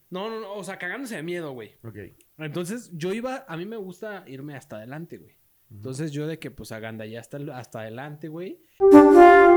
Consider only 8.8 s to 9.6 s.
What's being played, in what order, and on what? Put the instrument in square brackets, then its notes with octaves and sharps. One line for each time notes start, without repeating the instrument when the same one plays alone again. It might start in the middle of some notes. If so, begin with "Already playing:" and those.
Already playing: [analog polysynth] G4
[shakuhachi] D4
F4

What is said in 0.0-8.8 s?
No, no, no, o sea, cagándose de miedo, güey. Ok. Entonces yo iba, a mí me gusta irme hasta adelante, güey. Entonces yo de que pues agandallé hasta, hasta adelante, güey.